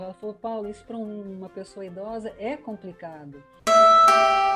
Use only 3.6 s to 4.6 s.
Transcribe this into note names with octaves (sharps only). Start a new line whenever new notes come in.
E5
G4